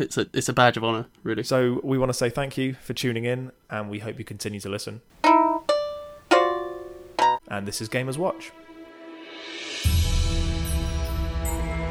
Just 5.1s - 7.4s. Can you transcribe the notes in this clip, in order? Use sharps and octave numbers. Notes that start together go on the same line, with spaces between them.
D#4 E4
D5
F4 F#4 C5 D5
B2 A#5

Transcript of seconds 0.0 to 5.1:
It's a it's a badge of honor, really. So, we want to say thank you for tuning in, and we hope you continue to listen.